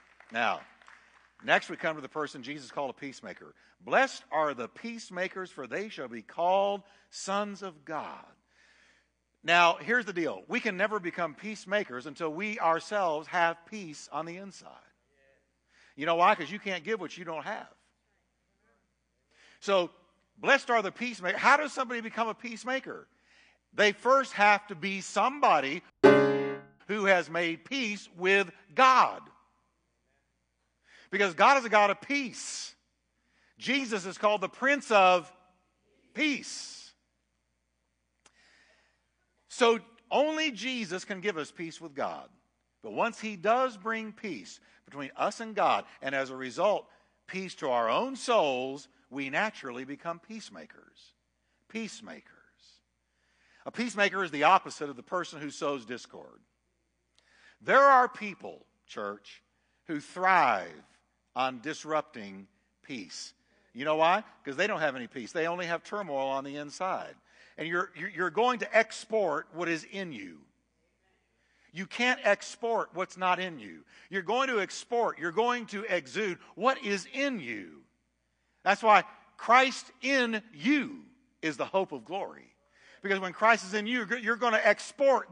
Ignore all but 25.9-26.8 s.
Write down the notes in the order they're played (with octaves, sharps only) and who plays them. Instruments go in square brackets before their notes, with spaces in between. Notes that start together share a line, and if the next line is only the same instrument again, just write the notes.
[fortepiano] C#3 G#3 D4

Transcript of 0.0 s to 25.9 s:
Now, next we come to the person Jesus called a peacemaker. Blessed are the peacemakers, for they shall be called sons of God. Now, here's the deal. We can never become peacemakers until we ourselves have peace on the inside. You know why? Because you can't give what you don't have. So, blessed are the peacemakers. How does somebody become a peacemaker? They first have to be somebody